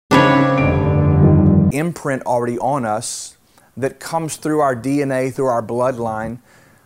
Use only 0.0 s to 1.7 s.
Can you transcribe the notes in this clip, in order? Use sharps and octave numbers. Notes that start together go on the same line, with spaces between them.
C#3 C4 D4 D#4 B4 C#5
F1 G2 D3 D7
D#3 F3 G3